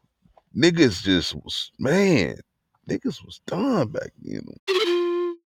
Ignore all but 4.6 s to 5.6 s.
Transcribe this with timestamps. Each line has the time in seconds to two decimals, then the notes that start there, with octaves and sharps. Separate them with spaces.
4.68 G4
4.74 F#4
4.79 A4
4.85 F4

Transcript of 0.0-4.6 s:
niggas just was man, niggas was done back then.